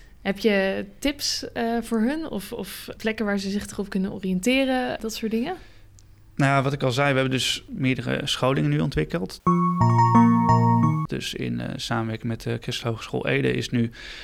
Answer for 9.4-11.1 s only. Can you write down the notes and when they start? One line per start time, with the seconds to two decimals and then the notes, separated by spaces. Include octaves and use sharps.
9.47 F3 C#6
9.80 A#2 A#5
9.90 C#6
9.98 A#5
10.15 A#3 C#6
10.49 A#2 A#5
10.83 D#3 C#6